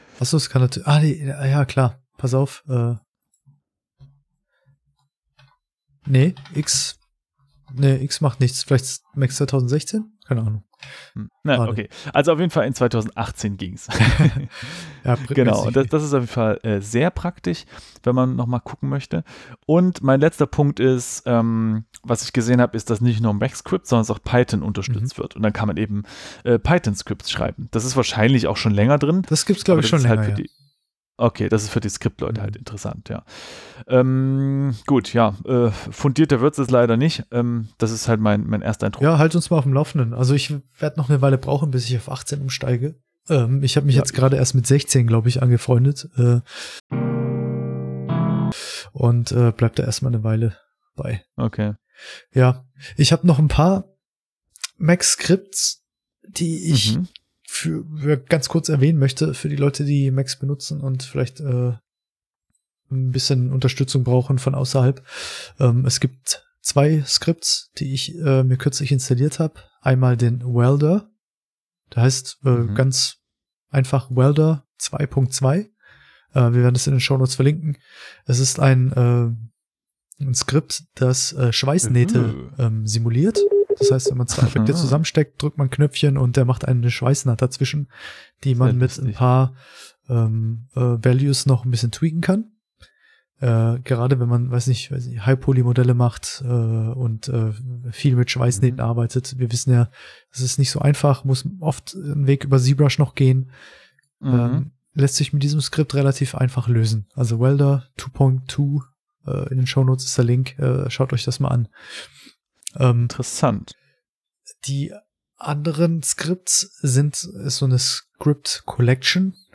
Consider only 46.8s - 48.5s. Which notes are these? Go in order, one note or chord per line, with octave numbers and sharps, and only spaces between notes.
C3 D#3 G3 A#3
C3 E3 G#3 E4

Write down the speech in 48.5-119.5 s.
und äh, bleib da erstmal eine Weile bei. Okay. Ja, ich habe noch ein paar Mac-Scripts, die ich Mhm. für, für ganz kurz erwähnen möchte für die Leute, die Macs benutzen und vielleicht äh, ein bisschen Unterstützung brauchen von außerhalb. Ähm, es gibt zwei Skripts, die ich äh, mir kürzlich installiert habe. Einmal den Welder, der heißt äh, Mhm. ganz einfach Welder 2.2. Äh, wir werden es in den Shownotes verlinken. Es ist ein, äh, ein Skript, das äh, Schweißnähte ähm, simuliert. Das heißt, wenn man zwei Objekte Aha. zusammensteckt, drückt man Knöpfchen und der macht eine Schweißnaht dazwischen, die man mit ein paar ähm, äh, Values noch ein bisschen tweaken kann. Äh, gerade wenn man, weiß nicht, weiß nicht High-Poly-Modelle macht äh, und äh, viel mit Schweißnähten Mhm. arbeitet. Wir wissen ja, es ist nicht so einfach, muss oft einen Weg über ZBrush noch gehen. Mhm. Ähm, lässt sich mit diesem Skript relativ einfach lösen. Also Welder 2.2 äh, in den Shownotes ist der Link. Äh, schaut euch das mal an. Ähm, Interessant. die anderen Scripts sind ist so eine Script Collection